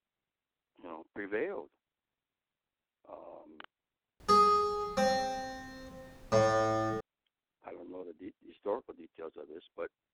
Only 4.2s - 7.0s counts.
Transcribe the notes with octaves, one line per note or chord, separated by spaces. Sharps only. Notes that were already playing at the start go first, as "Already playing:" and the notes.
G#4
C4
A2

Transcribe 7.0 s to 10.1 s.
I don't know the de- historical details of this, but